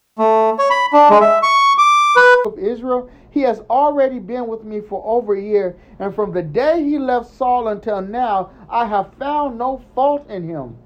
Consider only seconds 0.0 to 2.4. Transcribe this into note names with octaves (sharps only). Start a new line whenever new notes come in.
A3
C#5
B5
D4
G#3
E5
C#6
D6
B4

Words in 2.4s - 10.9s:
of Israel, he has already been with me for over a year, and from the day he left Saul until now, I have found no fault in him?